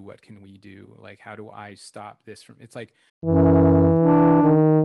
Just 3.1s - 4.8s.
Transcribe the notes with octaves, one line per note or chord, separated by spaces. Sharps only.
F#2 E3
D4
D#3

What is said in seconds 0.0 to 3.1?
What can we do? Like how do I stop this from it's like